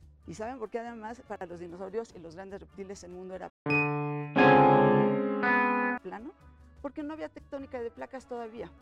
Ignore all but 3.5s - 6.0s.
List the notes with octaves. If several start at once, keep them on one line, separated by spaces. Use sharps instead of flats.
D3 D#7
C#2 D3 G#3 C4 C#4 G#5
B3